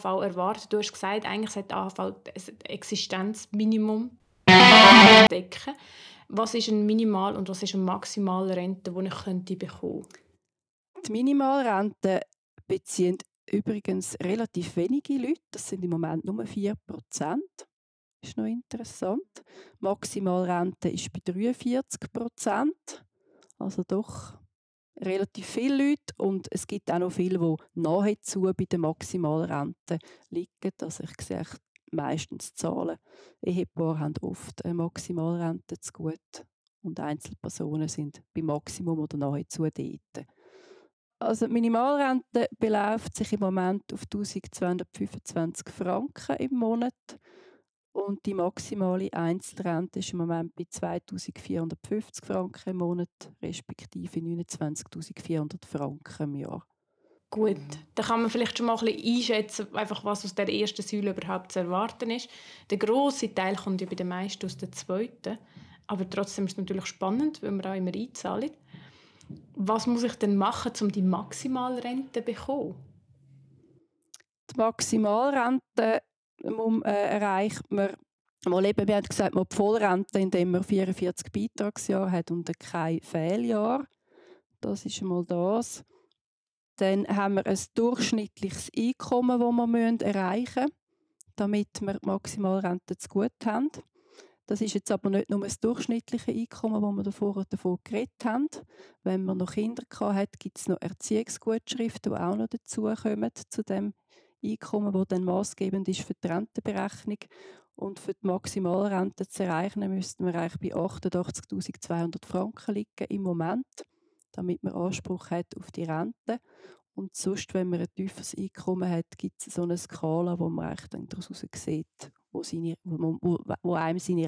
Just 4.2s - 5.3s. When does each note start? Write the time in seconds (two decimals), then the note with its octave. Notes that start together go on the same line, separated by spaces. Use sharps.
4.48 F#3
4.60 B3
4.71 A3
4.83 G3
4.91 B3
4.96 A3
5.02 G3
5.06 A3